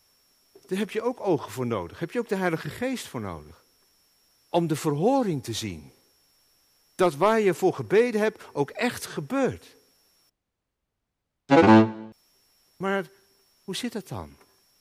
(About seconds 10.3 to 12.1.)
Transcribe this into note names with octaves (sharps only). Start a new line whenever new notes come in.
C#3
E3
G2
A2